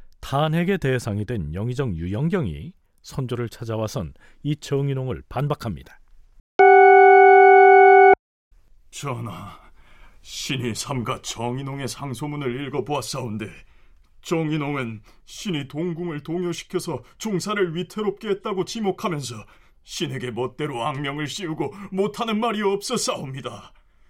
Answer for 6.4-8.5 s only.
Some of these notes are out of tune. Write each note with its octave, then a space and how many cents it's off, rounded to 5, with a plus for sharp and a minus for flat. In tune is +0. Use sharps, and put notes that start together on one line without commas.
G4 +0 F#5 +0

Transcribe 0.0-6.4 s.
탄핵의 대상이 된 영의정 유영경이 선조를 찾아와선 이 정인홍을 반박합니다.